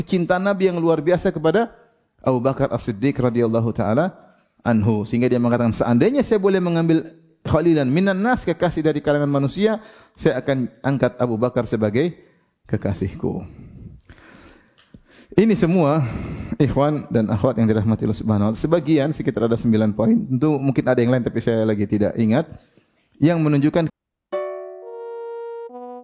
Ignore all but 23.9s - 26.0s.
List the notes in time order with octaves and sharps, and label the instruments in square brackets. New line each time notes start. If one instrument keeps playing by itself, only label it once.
[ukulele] F#4 D5 E5
[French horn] A#4
B3